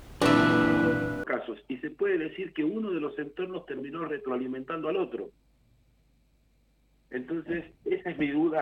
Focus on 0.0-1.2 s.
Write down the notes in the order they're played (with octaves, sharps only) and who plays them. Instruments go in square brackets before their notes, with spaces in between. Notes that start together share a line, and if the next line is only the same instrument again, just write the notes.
[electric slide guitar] A#2 E3 C4 [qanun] D4 E5 [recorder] B4